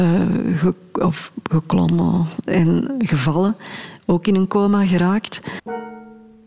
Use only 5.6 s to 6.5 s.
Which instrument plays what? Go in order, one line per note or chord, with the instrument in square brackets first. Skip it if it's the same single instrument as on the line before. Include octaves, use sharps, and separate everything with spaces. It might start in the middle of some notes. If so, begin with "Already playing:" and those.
[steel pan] A3 A#4 F#5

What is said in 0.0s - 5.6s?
ge- of geklommen en gevallen. Ook in een coma geraakt.